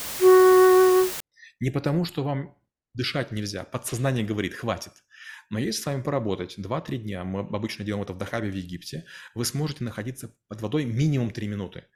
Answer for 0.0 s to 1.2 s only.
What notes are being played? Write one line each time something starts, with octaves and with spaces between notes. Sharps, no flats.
F#4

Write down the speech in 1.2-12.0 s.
Не потому, что вам дышать нельзя. Подсознание говорит, хватит. Но если с вами поработать 2-3 дня, мы обычно делаем это в Дахабе в Египте, вы сможете находиться под водой минимум 3 минуты.